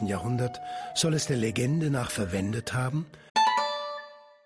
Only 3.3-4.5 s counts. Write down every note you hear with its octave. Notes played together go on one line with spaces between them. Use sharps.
A5
B5
D5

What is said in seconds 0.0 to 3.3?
Jahrhundert, soll es der Legende nach verwendet haben,